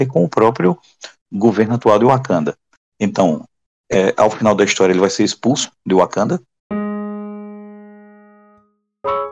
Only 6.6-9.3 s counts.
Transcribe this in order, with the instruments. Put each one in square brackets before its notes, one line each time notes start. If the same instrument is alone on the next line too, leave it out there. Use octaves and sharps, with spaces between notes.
[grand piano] G#3
[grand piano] G#4 C#6 [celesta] C#5 B5 E6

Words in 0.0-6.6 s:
e com o próprio governo atual de Wakanda. Então, é, ao final da história, ele vai ser expulso de Wakanda,